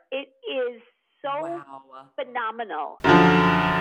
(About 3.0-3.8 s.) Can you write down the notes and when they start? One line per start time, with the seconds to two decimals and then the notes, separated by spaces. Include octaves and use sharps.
3.04 F#2 D3 F3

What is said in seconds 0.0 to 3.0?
It is so wow. phenomenal.